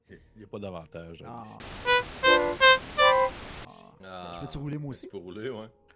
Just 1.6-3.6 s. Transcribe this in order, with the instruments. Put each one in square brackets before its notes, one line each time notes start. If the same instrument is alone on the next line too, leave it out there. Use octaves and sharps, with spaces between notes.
[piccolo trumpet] B4
[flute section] D4 F4 B4 [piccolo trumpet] C5
[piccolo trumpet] C5
[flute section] C5 G5 B5 [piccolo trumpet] D5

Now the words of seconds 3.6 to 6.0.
ici. Ah. Je peux-tu rouler moi aussi? Tu peux rouler, ouais.